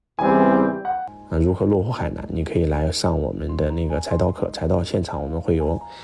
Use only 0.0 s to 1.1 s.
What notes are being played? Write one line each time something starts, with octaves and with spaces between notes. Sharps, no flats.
E2 C#3 E3 G3 C4 G#5
G5
F#5